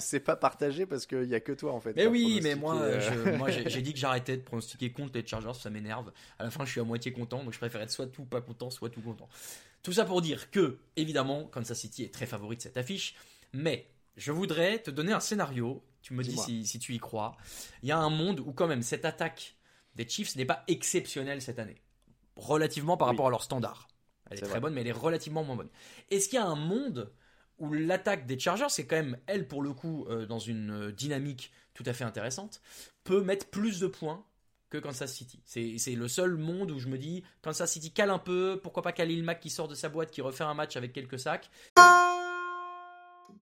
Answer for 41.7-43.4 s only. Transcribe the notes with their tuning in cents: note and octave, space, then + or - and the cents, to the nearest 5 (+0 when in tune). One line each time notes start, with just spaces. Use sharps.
F4 +25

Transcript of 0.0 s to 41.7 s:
c'est pas partagé parce qu'il y a que toi en fait. Mais oui, mais moi, euh, je, moi, j'ai, j'ai dit que j'arrêtais de pronostiquer contre les Chargers, ça m'énerve. À la fin, je suis à moitié content, donc je préfère être soit tout pas content, soit tout content. Tout ça pour dire que, évidemment, Kansas City est très favori de cette affiche, mais je voudrais te donner un scénario. Tu me dis si, si tu y crois. Il y a un monde où quand même cette attaque des Chiefs n'est pas exceptionnelle cette année, relativement par Oui. rapport à leur standard. Elle est, très vrai. bonne, mais elle est relativement moins bonne. Est-ce qu'il y a un monde où l'attaque des Chargers, c'est quand même elle pour le coup euh, dans une euh, dynamique tout à fait intéressante, peut mettre plus de points que Kansas City. C'est c'est le seul monde où je me dis Kansas City cale un peu, pourquoi pas Khalil Mack qui sort de sa boîte, qui refait un match avec quelques sacs,